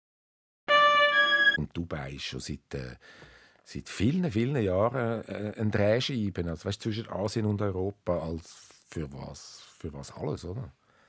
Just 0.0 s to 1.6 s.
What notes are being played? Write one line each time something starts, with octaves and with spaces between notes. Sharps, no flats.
D5
G#6